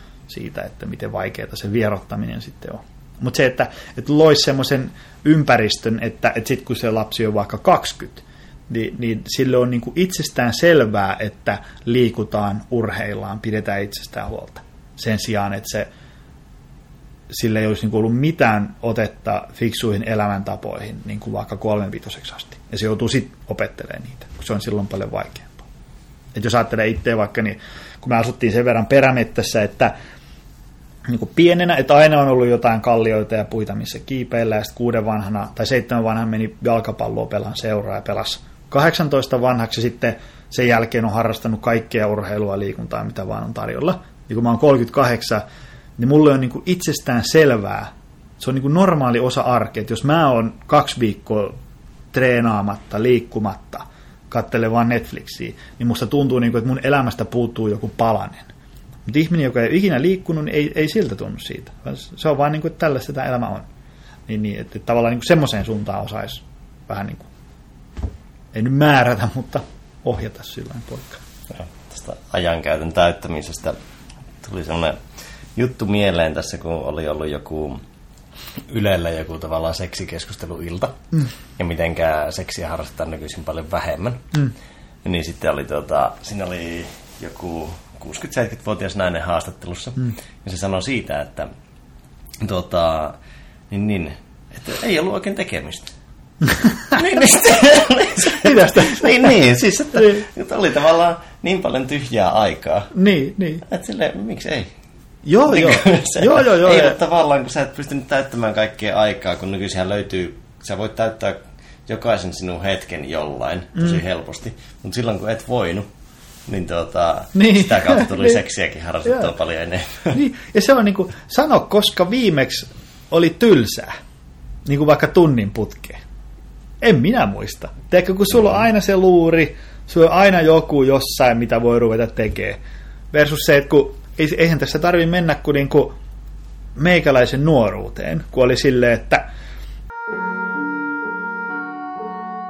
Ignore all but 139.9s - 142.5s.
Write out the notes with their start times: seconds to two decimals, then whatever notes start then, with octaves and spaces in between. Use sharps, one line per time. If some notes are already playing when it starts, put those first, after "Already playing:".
Already playing: A#4
140.07 F#3 A3
140.54 D3
141.02 F#3 A3
141.48 D3 F#4
141.96 F#3 A3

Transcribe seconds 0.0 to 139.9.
siitä, että miten vaikeaa se vierottaminen sitten on. Mutta se, että, että loisi semmoisen ympäristön, että, että sitten kun se lapsi on vaikka 20, niin, niin sille on niin kuin itsestään selvää, että liikutaan, urheillaan, pidetään itsestään huolta. Sen sijaan, että se, sille ei olisi niin kuin ollut mitään otetta fiksuihin elämäntapoihin, niin kuin vaikka kolmenvitoseksi asti. Ja se joutuu sitten opettelemaan niitä, kun se on silloin paljon vaikeampaa. Et jos ajattelee itseä vaikka, niin kun me asuttiin sen verran perämettässä, että niin kuin pienenä, että aina on ollut jotain kallioita ja puita, missä kiipeillä, ja sitten kuuden vanhana tai seitsemän vanhana meni jalkapalloa pelaan seuraa ja pelasi 18 vanhaksi sitten sen jälkeen on harrastanut kaikkea urheilua liikuntaa, mitä vaan on tarjolla. Ja kun mä oon 38, niin mulle on niin kuin itsestään selvää, se on niin kuin normaali osa arkea, että jos mä oon kaksi viikkoa treenaamatta, liikkumatta, katselen vaan Netflixiä, niin musta tuntuu, niin kuin, että mun elämästä puuttuu joku palanen. Mutta ihminen, joka ei ole ikinä liikkunut, niin ei, ei siltä tunnu siitä. Se on vaan niin kuin, että tällaista tämä elämä on. Niin, niin että, tavallaan niin semmoiseen suuntaan osaisi vähän niin kuin ei nyt määrätä, mutta ohjata sillä poikka. tästä ajankäytön täyttämisestä tuli sellainen juttu mieleen tässä, kun oli ollut joku Ylellä joku tavallaan seksikeskusteluilta, mm. ja mitenkään seksiä harrastetaan nykyisin paljon vähemmän. Mm. Niin sitten oli, tuota, siinä oli joku 60-70-vuotias nainen haastattelussa, mm. ja se sanoi siitä, että tuota, niin, niin, että ei ollut oikein tekemistä. Niin, niin, niin, niin, siis että, niin. että oli tavallaan niin paljon tyhjää aikaa. Niin, niin. Että sille, miksi ei? Joo, joo. se, joo, joo, joo. Ei ole tavallaan, kun sä et pystynyt täyttämään kaikkea aikaa, kun nykyisin löytyy, sä voit täyttää jokaisen sinun hetken jollain tosi mm. helposti, mutta silloin kun et voinut, niin, tuota, niin. sitä kautta tuli niin. seksiäkin harrastettua paljon enemmän. Niin. Ja se on niin kuin, sano, koska viimeksi oli tylsää, niin kuin vaikka tunnin putkeen. En minä muista. Tiedätkö, kun sulla on aina se luuri, sulla on aina joku jossain, mitä voi ruveta tekemään. Versus se, että kun, eihän tässä tarvi mennä kuin, niin kuin meikäläisen nuoruuteen, kun oli silleen, että